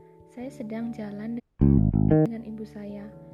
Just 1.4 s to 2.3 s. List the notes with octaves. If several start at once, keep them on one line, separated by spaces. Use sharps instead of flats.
C#2
G#1
G#1
D#3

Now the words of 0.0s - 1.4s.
saya sedang jalan